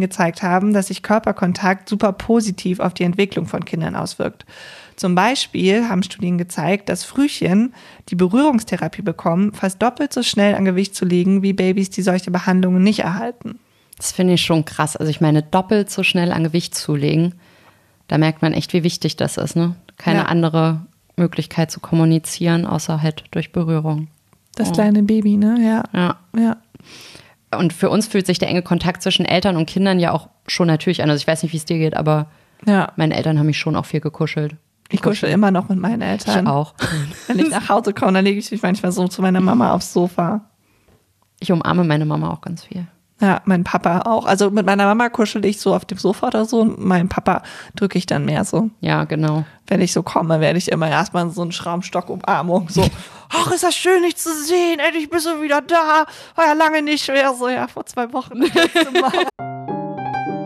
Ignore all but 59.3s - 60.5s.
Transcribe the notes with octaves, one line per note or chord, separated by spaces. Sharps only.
C3 F5
D#3 G3 D4 G#5
C3 G5
G#5
G5
D#3 G3 D4